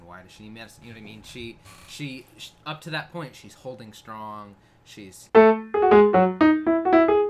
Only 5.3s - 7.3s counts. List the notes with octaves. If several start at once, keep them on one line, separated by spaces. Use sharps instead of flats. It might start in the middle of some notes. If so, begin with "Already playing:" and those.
A3 A4
G#4
F#4
G#3 G#4
F#3 F#4
D#4
E4
F#4
E4
G#4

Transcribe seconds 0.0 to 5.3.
Why does she need medicine? You know what I mean? She, she, sh up to that point, she's holding strong. She's,